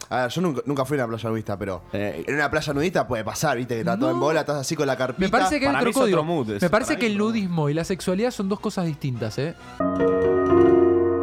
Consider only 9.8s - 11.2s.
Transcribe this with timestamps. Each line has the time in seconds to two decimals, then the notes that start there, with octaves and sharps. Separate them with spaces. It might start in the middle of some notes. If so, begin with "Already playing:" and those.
Already playing: F#2 D#5 E5
10.00 A#4
10.24 F#4
10.50 F4
10.57 F#4
10.65 F4